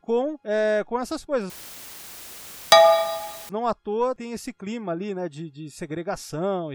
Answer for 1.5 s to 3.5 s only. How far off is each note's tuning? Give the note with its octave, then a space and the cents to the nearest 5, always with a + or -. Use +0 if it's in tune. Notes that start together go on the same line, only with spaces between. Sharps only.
E5 +0 G#5 +0 D6 +45